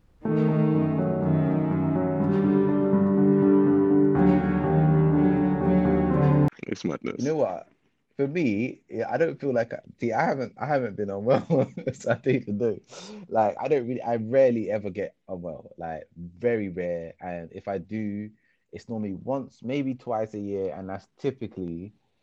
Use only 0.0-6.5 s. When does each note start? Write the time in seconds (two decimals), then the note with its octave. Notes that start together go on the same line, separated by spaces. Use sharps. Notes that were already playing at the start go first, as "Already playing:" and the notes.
0.24 D#3 A3
0.48 A3
0.74 F#2
0.98 F#3
1.22 F#2 D#3
1.46 F#2
1.71 F#2
1.95 F#3
2.19 G2 G3
2.44 D3
2.68 D4
2.93 G2
3.17 D3 G3
3.42 D3
3.66 G2
3.90 D3
4.15 D#2 F#3
4.39 D3
4.64 D#2 D#3
4.88 G3
5.12 D3 F#3
5.37 D3
5.61 D#2 F#3
5.85 D#2
6.10 D3 C4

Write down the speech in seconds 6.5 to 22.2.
It's madness. You know what? for me, yeah, I don't feel like I, see, I haven't I haven't been unwell, so I don't even know. Like I don't really I rarely ever get unwell, like very rare. And if I do, it's normally once, maybe twice a year, and that's typically